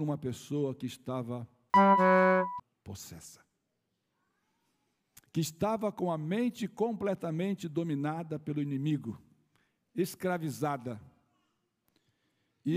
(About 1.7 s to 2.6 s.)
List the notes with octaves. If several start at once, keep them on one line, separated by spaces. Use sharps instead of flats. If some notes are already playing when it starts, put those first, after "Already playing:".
G3 B5
F#3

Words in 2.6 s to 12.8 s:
possessa, que estava com a mente completamente dominada pelo inimigo, escravizada. E